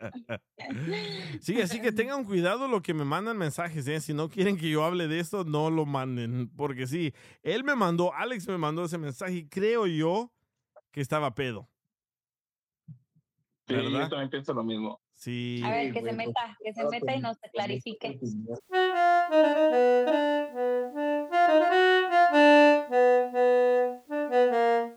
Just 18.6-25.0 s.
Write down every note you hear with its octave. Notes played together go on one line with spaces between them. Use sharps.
F#4
F4
D#4
D4
D#4
B3
D#4
D4
B3
D4
F4
D#4
F4
F#4
F4
D4
B3
B3
D4
B3
A#3